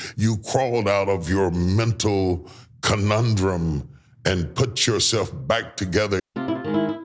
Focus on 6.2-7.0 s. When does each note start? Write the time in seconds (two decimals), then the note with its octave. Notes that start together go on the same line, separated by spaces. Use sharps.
6.36 C3 F4
6.48 E4
6.55 F4
6.64 D#3 G#3
6.74 E4
6.89 E4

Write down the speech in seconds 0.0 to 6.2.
you crawled out of your mental conundrum and put yourself back together,